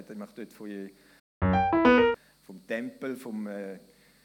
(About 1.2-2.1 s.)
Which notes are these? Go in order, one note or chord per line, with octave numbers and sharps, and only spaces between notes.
F#2
G5
E4
B3
A#4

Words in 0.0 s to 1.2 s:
Hat dort von,